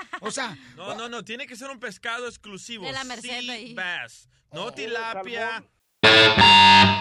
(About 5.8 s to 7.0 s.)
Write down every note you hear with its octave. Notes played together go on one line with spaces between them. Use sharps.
A4 C#5
G2 A#5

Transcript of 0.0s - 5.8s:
O sea, No, no, no, tiene que ser un pescado exclusivo. De la Merced sea ahí. bass. No Oh. tilapia,